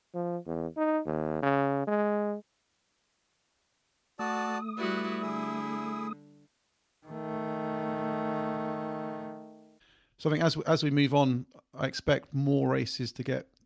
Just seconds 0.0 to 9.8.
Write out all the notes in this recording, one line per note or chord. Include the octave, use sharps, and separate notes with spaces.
F3
E2
D#4
D#2
C#3
G#3
A3 F#4 D5 A5 D#6
G3 E4 F#4 B4 D5
D3 E4 G#4 E5
D#3 A3